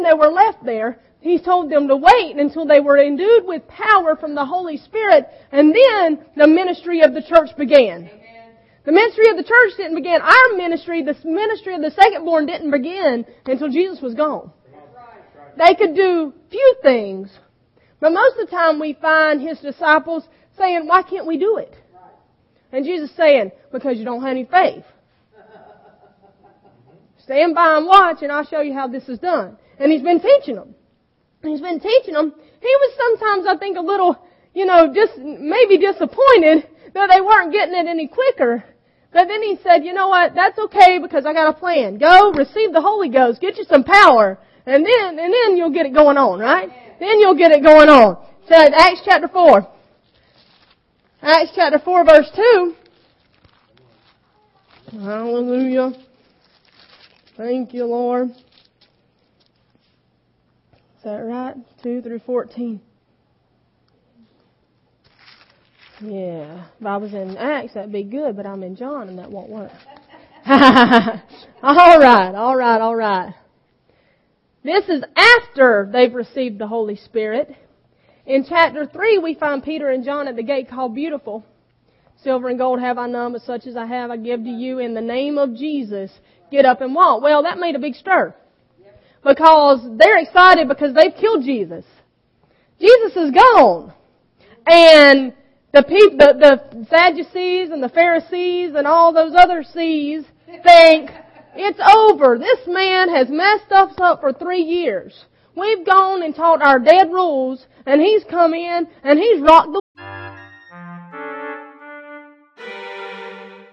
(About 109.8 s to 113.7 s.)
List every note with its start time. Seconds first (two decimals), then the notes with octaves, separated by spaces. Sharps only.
109.97 G2 F4 A5 F6 G#6
110.36 A#6
110.70 F3
111.12 C#4 D4 A4
111.80 D4
112.58 G3 A#4 B4